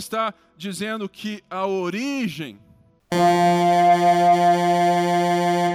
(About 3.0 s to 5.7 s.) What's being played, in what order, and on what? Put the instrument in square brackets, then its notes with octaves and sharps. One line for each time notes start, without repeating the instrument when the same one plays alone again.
[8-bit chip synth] F3 [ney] F5